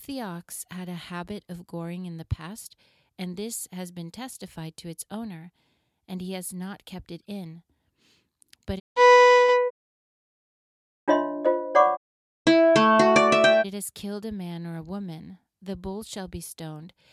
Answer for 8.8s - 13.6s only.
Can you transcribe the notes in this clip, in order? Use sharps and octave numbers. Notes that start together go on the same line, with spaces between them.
B4
D4 F4 C#5 D#5 E5 C6
F4 C5 D#5
C#5 D5 F#5 B5 C#6 D6
E4
A3
F#4
D5
E5
G5